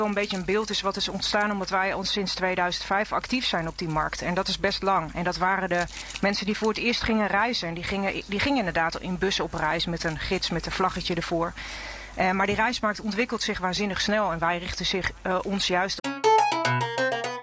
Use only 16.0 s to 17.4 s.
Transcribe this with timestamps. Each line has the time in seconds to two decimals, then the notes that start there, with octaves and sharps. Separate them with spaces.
16.04 C#4
16.24 A4
16.38 G#5
16.52 E4
16.65 B2
16.81 A#3
16.98 C4
17.12 A#3
17.24 B3